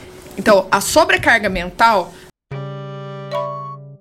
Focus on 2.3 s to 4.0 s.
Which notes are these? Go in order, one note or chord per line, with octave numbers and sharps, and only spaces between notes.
C#3 G3
D5 E5 B5 C#6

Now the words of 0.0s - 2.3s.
Então, a sobrecarga mental